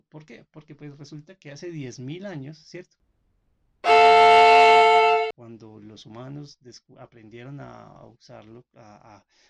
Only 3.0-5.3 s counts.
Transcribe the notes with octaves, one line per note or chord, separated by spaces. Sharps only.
A4 F5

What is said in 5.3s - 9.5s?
Cuando los humanos aprendieron a usarlo, a,